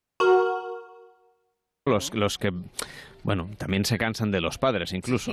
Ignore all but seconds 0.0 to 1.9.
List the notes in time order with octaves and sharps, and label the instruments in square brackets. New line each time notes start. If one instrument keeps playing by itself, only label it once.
[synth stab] F#4 A#4